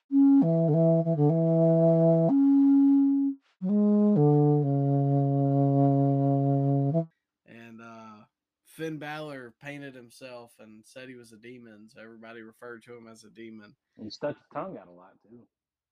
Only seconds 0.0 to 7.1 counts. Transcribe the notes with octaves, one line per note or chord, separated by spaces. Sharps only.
C#4
E3
D3
E3
E3
D3
E3
C#4
F#3
G#3
D3
C#3
E3